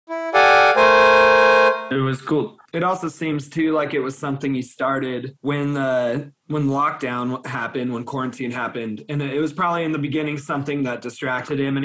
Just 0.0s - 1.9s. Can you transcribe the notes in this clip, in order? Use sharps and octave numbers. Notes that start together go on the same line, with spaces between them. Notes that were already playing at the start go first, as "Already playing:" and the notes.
E4
G4 A4 D5 F5 F#5 G#5
A3 A#4 C5 G#5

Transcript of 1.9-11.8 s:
It was cool. It also seems too like it was something he started when the when lockdown happened, when quarantine happened, and it was probably in the beginning something that distracted him, and